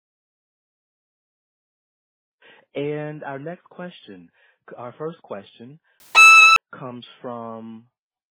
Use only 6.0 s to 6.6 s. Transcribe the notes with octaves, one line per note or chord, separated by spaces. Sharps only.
E6